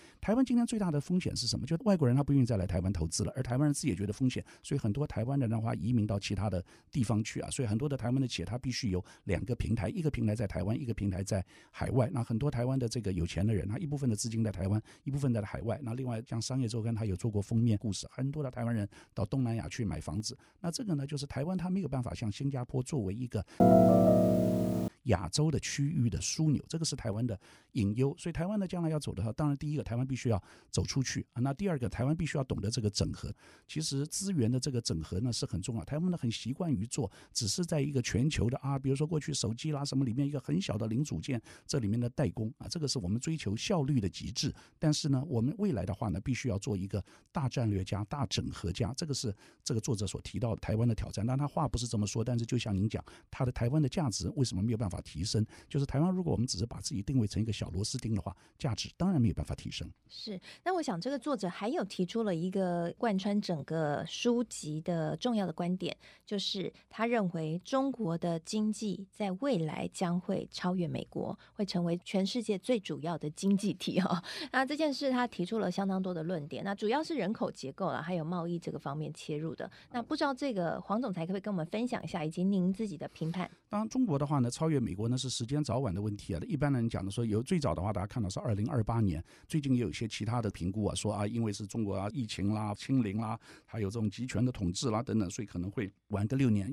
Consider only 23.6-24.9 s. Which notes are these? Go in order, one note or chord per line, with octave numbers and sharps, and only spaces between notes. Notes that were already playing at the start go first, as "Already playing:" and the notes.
Already playing: B1 A2 F#3 B3 E5 F5
E5
D5
D#5